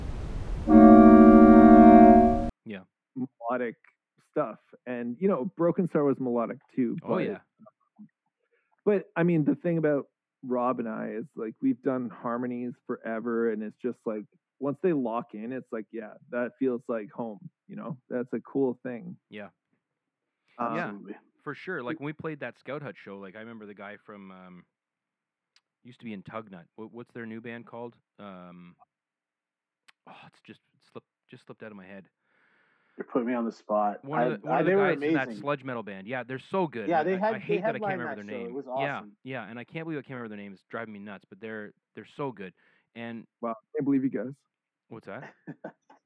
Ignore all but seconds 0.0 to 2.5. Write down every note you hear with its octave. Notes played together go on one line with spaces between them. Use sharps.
F#3 A3 A#3 D#4